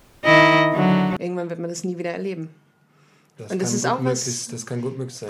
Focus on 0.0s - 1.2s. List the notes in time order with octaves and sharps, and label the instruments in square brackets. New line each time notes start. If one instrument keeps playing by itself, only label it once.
[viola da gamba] D#3 E4 D#5
D3 F#3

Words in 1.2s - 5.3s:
Irgendwann wird man das nie wieder erleben. Das und das ist auch möglich, was. Das kann gut möglich sein.